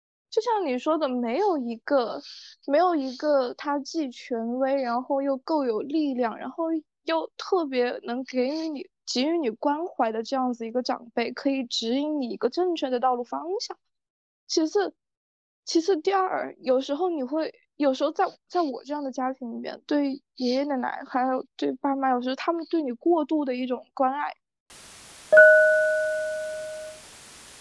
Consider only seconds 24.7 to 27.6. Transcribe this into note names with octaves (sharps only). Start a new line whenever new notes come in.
D#5 F#6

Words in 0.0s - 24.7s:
就像你说的，没有一个，没有一个他既权威，然后又够有力量，然后又特别能给予你给予你关怀的这样子一个长辈，可以指引你一个正确的道路方向。其次，其次，第二，有时候你会，有时候在在我这样的家庭里面，对爷爷奶奶还有对爸妈，有时候他们对你过度的一种关爱，